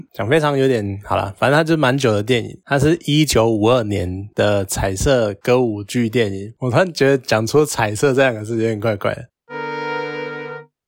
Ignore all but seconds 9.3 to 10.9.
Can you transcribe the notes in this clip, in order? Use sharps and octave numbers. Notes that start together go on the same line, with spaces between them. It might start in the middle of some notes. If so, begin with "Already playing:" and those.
D3 B3 A#4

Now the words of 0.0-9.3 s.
讲非常有点好了，反正它就蛮久的电影。它是一九五二年的彩色歌舞剧电影。我突然觉得讲出“彩色”这两个字有点怪怪的。